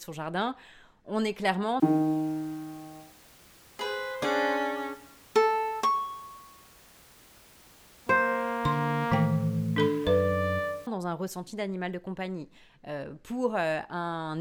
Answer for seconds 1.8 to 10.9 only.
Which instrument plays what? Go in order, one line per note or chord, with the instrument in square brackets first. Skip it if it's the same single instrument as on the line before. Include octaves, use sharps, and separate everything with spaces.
[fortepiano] D#3
[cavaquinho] G#4 B4 [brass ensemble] C5
[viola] C#4 [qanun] D4 G#4 F#5 [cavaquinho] D5
[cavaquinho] A4
C#6
[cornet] A#3 [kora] C5
[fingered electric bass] D3 [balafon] C6
[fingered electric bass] A2 E3 A3 [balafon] D#3 G5
[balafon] D4 A4 B5
[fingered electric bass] F#2 [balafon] B4 [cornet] D5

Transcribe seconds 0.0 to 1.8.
son jardin, on est clairement